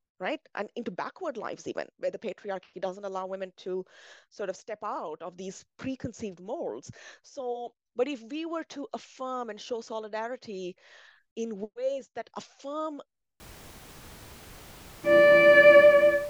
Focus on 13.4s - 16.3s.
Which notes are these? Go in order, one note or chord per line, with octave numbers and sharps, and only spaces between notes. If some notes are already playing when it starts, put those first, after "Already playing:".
D5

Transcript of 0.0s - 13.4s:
right? And into backward lives, even where the patriarchy doesn't allow women to sort of step out of these preconceived molds. So but if we were to affirm and show solidarity in ways that affirm